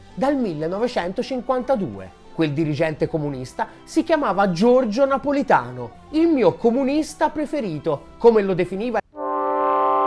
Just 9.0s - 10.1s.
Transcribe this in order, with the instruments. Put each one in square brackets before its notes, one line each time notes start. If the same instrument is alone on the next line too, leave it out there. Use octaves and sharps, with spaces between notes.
[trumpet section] D4 G4 C5 E5